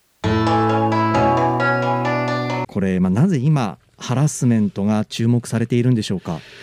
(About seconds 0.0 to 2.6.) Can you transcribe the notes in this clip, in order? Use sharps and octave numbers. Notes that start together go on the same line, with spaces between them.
A2 A3
E3
C#4
E4
B2 C#4
E3
C#4
E3
D4
D4
F#3